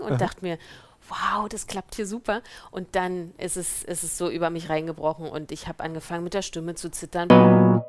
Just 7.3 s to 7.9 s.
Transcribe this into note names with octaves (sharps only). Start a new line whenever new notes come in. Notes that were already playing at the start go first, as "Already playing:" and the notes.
Already playing: A#2 F#3 B3 B4 D#5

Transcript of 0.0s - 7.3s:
und Aha. dachte mir, wow, das klappt hier super. Und dann ist es, ist es so über mich reingebrochen und ich habe angefangen mit der Stimme zu zittern,